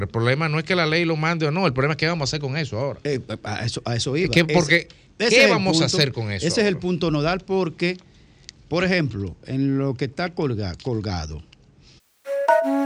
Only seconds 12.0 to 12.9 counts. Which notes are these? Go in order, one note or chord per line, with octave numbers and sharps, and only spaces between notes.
C#5
D#5 E5 A#5 F#6
C#4